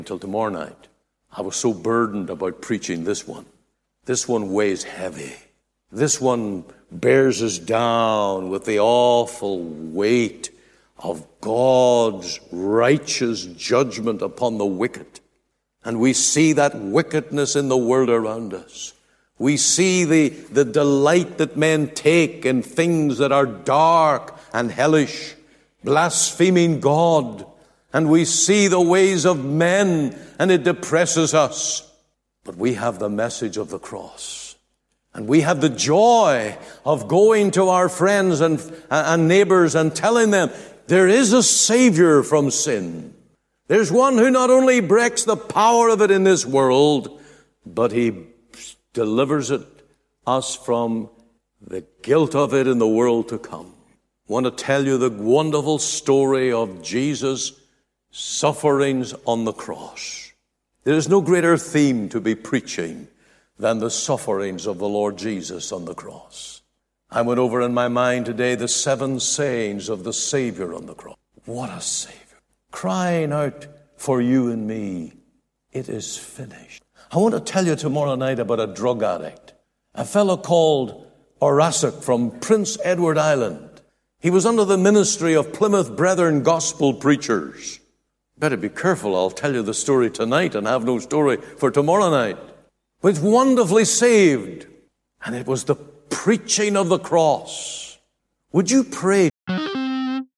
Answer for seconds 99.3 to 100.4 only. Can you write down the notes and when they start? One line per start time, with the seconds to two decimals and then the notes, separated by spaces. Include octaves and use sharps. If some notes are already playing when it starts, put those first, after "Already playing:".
99.49 F#3
99.58 D#4
99.66 G4
99.75 C4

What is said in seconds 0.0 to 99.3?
until tomorrow night. I was so burdened about preaching this one. This one weighs heavy. This one bears us down with the awful weight of God's righteous judgment upon the wicked. And we see that wickedness in the world around us. We see the, the delight that men take in things that are dark and hellish, blaspheming God. And we see the ways of men and it depresses us. But we have the message of the cross. And we have the joy of going to our friends and, and neighbors and telling them there is a Savior from sin. There's one who not only breaks the power of it in this world, but he delivers it us from the guilt of it in the world to come. I want to tell you the wonderful story of Jesus' sufferings on the cross. There is no greater theme to be preaching than the sufferings of the Lord Jesus on the cross. I went over in my mind today the seven sayings of the Savior on the cross. What a Savior. Crying out for you and me, it is finished. I want to tell you tomorrow night about a drug addict, a fellow called Orasuk from Prince Edward Island. He was under the ministry of Plymouth Brethren gospel preachers. Better be careful, I'll tell you the story tonight and have no story for tomorrow night. But wonderfully saved. And it was the preaching of the cross. Would you pray